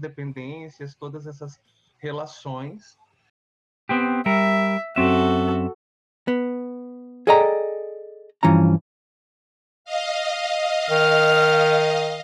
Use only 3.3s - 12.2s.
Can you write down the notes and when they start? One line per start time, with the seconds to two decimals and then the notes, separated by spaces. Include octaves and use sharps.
3.89 B3 C4 G4
4.26 G3 A#4 E5
4.96 F#2 C4 F#4 A4 E5
6.28 B3
7.27 G#4 A4 D5 D#5 G5 A#5
8.43 G2 E3 F3 C#4 A#5
9.85 D#5 F5
10.90 D#3 F6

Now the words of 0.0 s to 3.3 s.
dependências, todas essas relações.